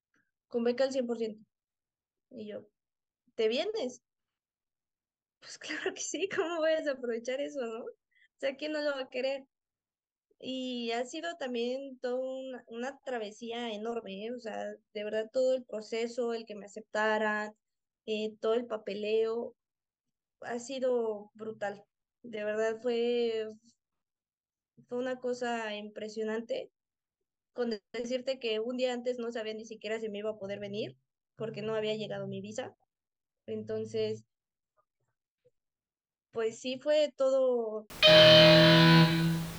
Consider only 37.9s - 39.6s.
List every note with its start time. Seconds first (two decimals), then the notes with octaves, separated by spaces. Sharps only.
38.03 E3 D#5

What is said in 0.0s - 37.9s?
con beca al 100%. Y yo, ¿te vienes? Pues claro que sí, ¿cómo voy a desaprovechar eso, no? O sea, ¿quién no lo va a querer? Y ha sido también una, una travesía enorme, ¿eh? O sea, de verdad todo el proceso, el que me aceptaran, eh, todo el papeleo, ha sido brutal. De verdad fue, fue una cosa impresionante. Con decirte que un día antes no sabía ni siquiera si me iba a poder venir, porque no había llegado mi visa. Entonces, pues sí fue todo,